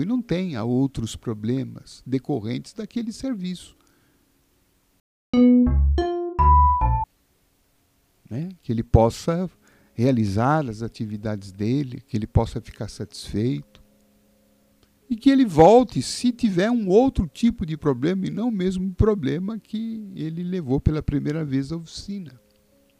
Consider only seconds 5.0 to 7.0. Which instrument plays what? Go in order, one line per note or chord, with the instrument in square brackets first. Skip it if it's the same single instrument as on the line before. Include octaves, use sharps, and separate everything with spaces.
[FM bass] B3
C#2
F4
[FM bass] D2 [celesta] B5
[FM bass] A#1 [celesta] A5